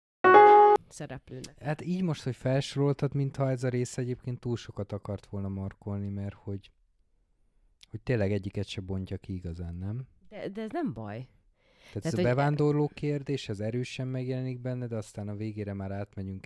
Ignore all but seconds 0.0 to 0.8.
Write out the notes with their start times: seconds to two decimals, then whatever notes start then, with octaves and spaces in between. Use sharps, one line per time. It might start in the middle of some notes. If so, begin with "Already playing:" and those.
0.24 F#4
0.34 G#4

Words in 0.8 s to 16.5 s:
szereplőnek. Hát így most, hogy felsoroltad, mintha ez a rész egyébként túl sokat akart volna markolni, mert hogy, hogy tényleg egyiket se bontja ki igazán, nem? De, de ez nem baj. Tehát, Tehát, ez a hogy- bevándorló kérdés, ez erősen megjelenik benne, de aztán a végére már átmegyünk